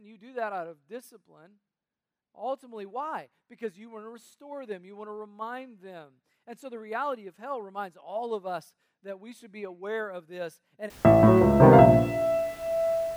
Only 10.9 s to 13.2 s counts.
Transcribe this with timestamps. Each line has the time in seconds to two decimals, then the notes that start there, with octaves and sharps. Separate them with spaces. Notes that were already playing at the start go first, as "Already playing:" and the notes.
11.05 A1 E5
11.23 A2 F#3
11.41 C#2
11.60 C3 D#3 G3 B3
11.73 F5
11.78 A#1 E5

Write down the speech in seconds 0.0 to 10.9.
and you do that out of discipline, ultimately, why? Because you want to restore them, you want to remind them. And so the reality of hell reminds all of us that we should be aware of this and